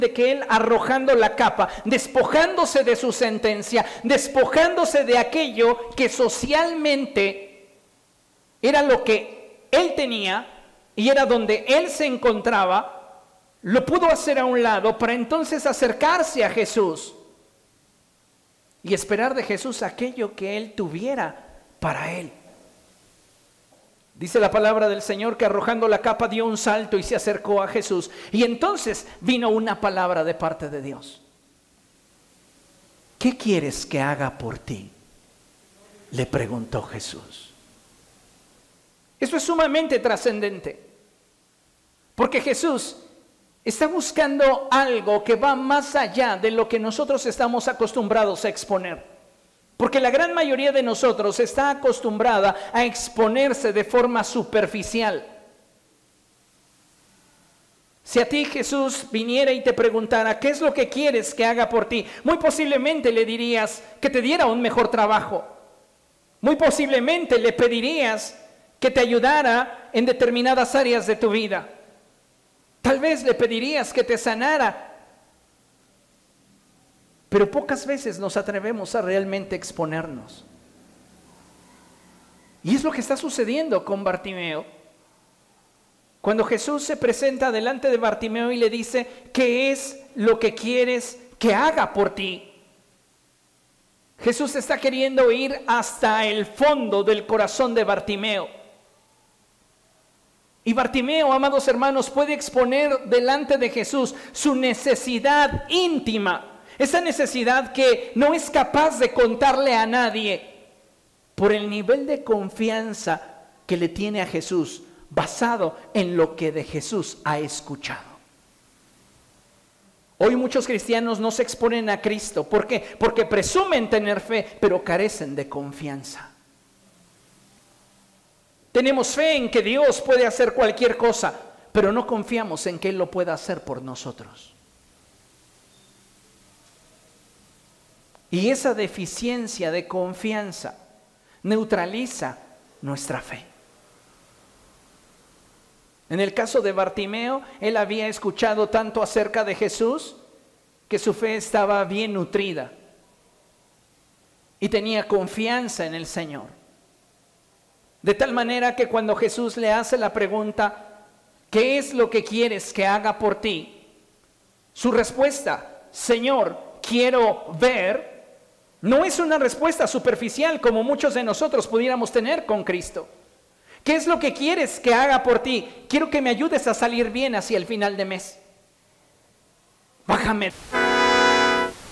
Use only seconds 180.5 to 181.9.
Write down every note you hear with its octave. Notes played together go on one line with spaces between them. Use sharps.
F#2 B3 E4 G#4 B4